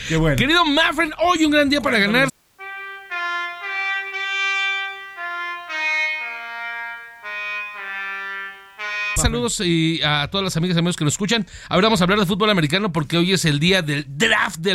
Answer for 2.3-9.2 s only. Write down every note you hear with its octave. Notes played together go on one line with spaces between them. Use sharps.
G4
F4
G4
G4
F4
D#4
A#3
G#3
G3
G#3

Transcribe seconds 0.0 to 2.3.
Qué bueno. Querido Mafren, hoy un gran día para ganar.